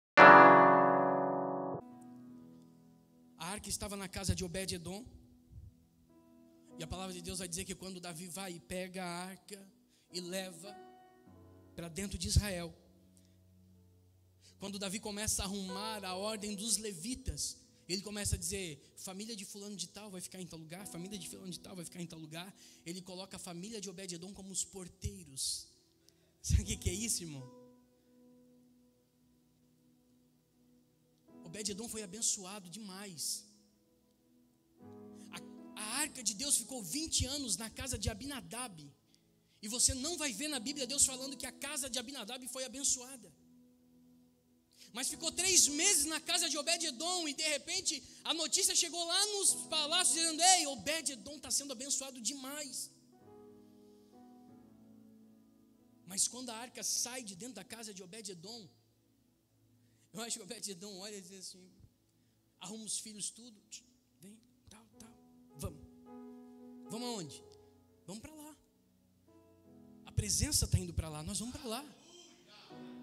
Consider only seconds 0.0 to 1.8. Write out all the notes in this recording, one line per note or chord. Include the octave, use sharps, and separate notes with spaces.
C#3 E3 F#3 D4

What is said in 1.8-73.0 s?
A arca estava na casa de Obed-Edom. E a palavra de Deus vai dizer que quando Davi vai e pega a arca e leva para dentro de Israel, quando Davi começa a arrumar a ordem dos levitas, ele começa a dizer: família de fulano de tal vai ficar em tal lugar, família de fulano de tal vai ficar em tal lugar. Ele coloca a família de Obed-Edom como os porteiros Sabe o que é isso, irmão? Obed-Edom foi abençoado demais. A, a, arca de Deus ficou 20 anos na casa de Abinadab. E você não vai ver na Bíblia Deus falando que a casa de Abinadab foi abençoada. Mas ficou três meses na casa de Obed-Edom e de repente a notícia chegou lá nos palácios dizendo: Ei, Obed-Edom está sendo abençoado demais. Mas quando a arca sai de dentro da casa de Obed-Edom, eu acho que Obed-Edom olha e diz assim: arruma os filhos tudo, vem, tal, tal, vamos. Vamos aonde? Vamos para lá. A presença está indo para lá, nós vamos para lá.